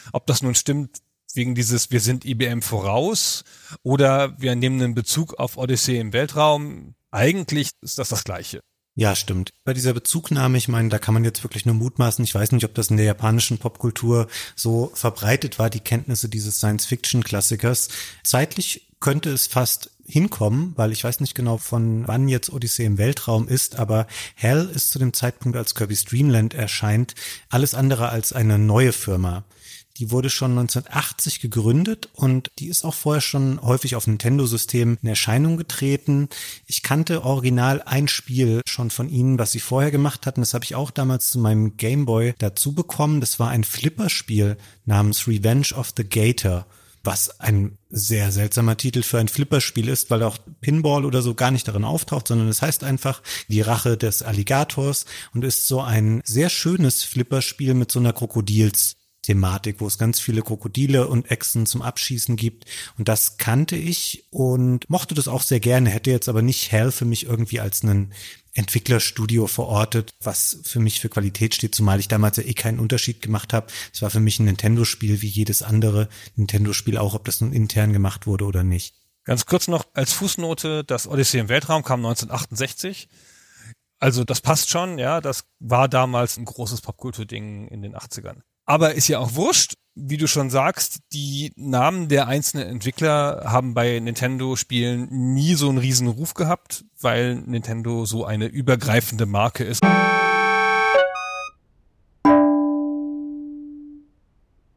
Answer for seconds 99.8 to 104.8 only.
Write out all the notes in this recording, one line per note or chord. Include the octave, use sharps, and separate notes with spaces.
E3 F3 G3 A4 G5 C#6
C#5 F#5
D#6
D4 D5 E5 B5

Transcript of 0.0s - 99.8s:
Ob das nun stimmt wegen dieses wir sind IBM voraus oder wir nehmen einen Bezug auf Odyssey im Weltraum, eigentlich ist das das Gleiche. Ja, stimmt. Bei dieser Bezugnahme, ich meine, da kann man jetzt wirklich nur mutmaßen. Ich weiß nicht, ob das in der japanischen Popkultur so verbreitet war, die Kenntnisse dieses Science-Fiction-Klassikers. Zeitlich könnte es fast hinkommen, weil ich weiß nicht genau, von wann jetzt Odyssey im Weltraum ist, aber Hell ist zu dem Zeitpunkt, als Kirby's Dreamland erscheint, alles andere als eine neue Firma. Die wurde schon 1980 gegründet und die ist auch vorher schon häufig auf Nintendo-Systemen in Erscheinung getreten. Ich kannte original ein Spiel schon von ihnen, was sie vorher gemacht hatten. Das habe ich auch damals zu meinem Gameboy dazu bekommen. Das war ein Flipperspiel namens Revenge of the Gator was ein sehr seltsamer Titel für ein Flipperspiel ist, weil auch Pinball oder so gar nicht darin auftaucht, sondern es heißt einfach die Rache des Alligators und ist so ein sehr schönes Flipperspiel mit so einer Krokodils Thematik, wo es ganz viele Krokodile und Echsen zum Abschießen gibt. Und das kannte ich und mochte das auch sehr gerne, hätte jetzt aber nicht Hell für mich irgendwie als einen Entwicklerstudio verortet, was für mich für Qualität steht, zumal ich damals ja eh keinen Unterschied gemacht habe. Es war für mich ein Nintendo-Spiel wie jedes andere Nintendo-Spiel auch, ob das nun intern gemacht wurde oder nicht. Ganz kurz noch als Fußnote, das Odyssey im Weltraum kam 1968. Also das passt schon, ja, das war damals ein großes Popkultur-Ding in den 80ern. Aber ist ja auch wurscht, wie du schon sagst, die Namen der einzelnen Entwickler haben bei Nintendo-Spielen nie so einen riesen Ruf gehabt, weil Nintendo so eine übergreifende Marke ist